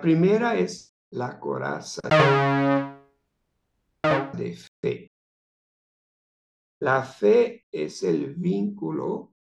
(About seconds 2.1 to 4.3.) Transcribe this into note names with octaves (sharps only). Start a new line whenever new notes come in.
D#3
C#3
D#3
C#3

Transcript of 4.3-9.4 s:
de fe. La fe es el vínculo